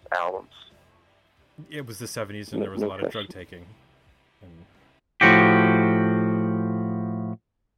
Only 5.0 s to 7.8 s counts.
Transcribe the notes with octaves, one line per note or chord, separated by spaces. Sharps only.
A2 F3 F#4 G4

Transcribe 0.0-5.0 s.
albums. It was the '70s, and there was a lot of drug taking. And